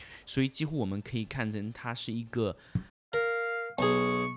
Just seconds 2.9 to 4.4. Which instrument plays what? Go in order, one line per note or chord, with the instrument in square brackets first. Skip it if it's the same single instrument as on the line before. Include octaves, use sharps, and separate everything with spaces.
[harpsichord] A#4 [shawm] F5
[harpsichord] B1 G#4 [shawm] C#6